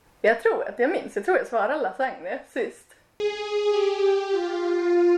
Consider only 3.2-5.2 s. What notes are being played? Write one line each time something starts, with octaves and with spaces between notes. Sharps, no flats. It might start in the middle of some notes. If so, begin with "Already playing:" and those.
Already playing: G#4
G4
F4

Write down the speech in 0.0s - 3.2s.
Jag tror att jag minns. Jag tror jag svarade lasagne sist.